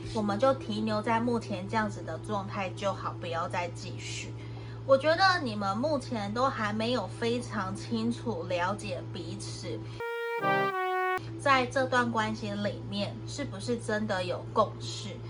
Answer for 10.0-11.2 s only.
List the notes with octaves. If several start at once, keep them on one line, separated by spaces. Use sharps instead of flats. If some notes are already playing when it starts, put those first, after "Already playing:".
Already playing: A#4
C3 D#3 G3 G4
F#4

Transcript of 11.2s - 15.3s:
在这段关系里面是不是真的有共识，